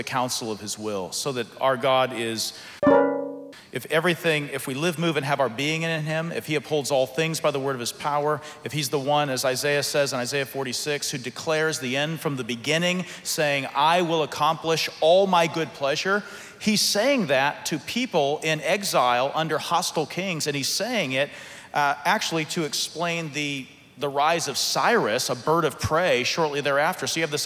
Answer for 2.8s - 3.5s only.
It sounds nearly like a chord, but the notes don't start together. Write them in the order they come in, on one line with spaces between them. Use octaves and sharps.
D5 C#4 A#4 B4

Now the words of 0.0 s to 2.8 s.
counsel of his will. So that our God is